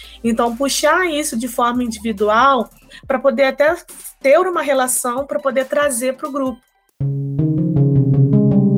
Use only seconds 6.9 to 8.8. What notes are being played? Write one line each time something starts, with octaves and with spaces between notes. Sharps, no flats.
C#3
D#3
F3
C#3
C3
C#3
G#3
G3